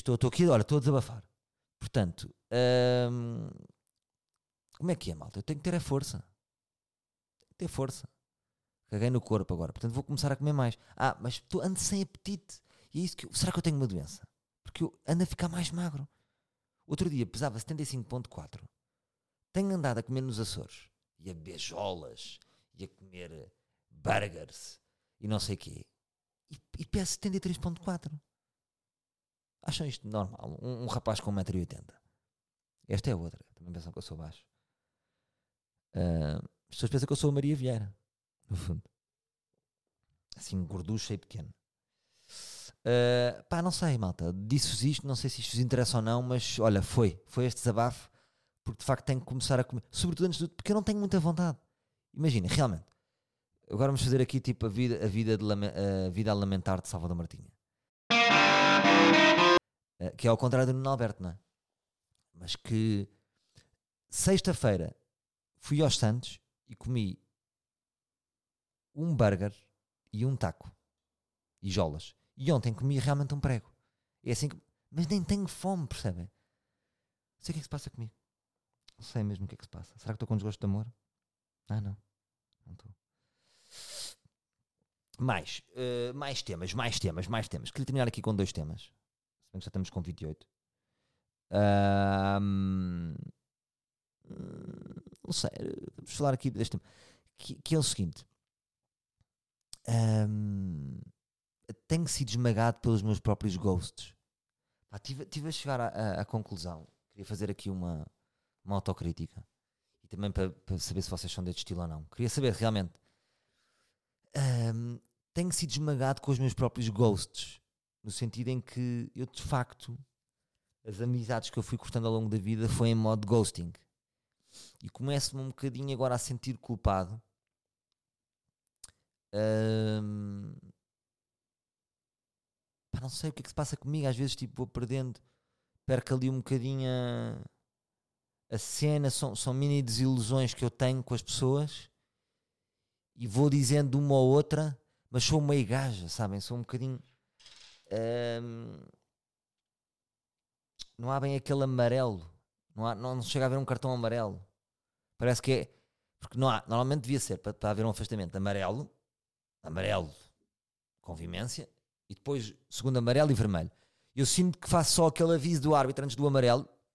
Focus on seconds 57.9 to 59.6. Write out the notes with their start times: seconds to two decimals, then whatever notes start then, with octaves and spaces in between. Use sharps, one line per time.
58.11 A#3
58.31 D3 G3
58.84 G2 E3
59.13 D#4 E4
59.38 F3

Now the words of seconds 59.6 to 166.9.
Eh, que é ao contrário do Nuno Alberto, não é? Mas que sexta-feira fui aos Santos e comi um burger e um taco e jolas. E ontem comi realmente um prego. É assim que. Mas nem tenho fome, percebem? Não sei o que é que se passa comigo. Não sei mesmo o que é que se passa. Será que estou com desgosto de amor? Ah, não. Não estou. Mais, uh, mais temas, mais temas, mais temas. Queria terminar aqui com dois temas. Se bem que já estamos com 28. Um, não sei, vamos falar aqui deste tema. Que, que é o seguinte: um, tenho sido esmagado pelos meus próprios ghosts. Pá, tive, tive a chegar à conclusão. Queria fazer aqui uma, uma autocrítica e também para, para, saber se vocês são deste estilo ou não. Queria saber realmente um, tenho sido esmagado com os meus próprios ghosts, no sentido em que eu de facto as amizades que eu fui cortando ao longo da vida foi em modo ghosting e começo-me um bocadinho agora a sentir culpado. Um, pá, não sei o que é que se passa comigo, às vezes tipo vou perdendo, perco ali um bocadinho a, a cena, são, são mini desilusões que eu tenho com as pessoas e vou dizendo uma ou outra, mas sou meio gaja, sabem? Sou um bocadinho. Não há bem aquele amarelo, não, há, não, chega a haver um cartão amarelo. Parece que é. Porque não há, normalmente devia ser para, para haver um afastamento amarelo, amarelo, convivência, e depois segundo amarelo e vermelho. Eu sinto que faço só aquele aviso do árbitro antes do amarelo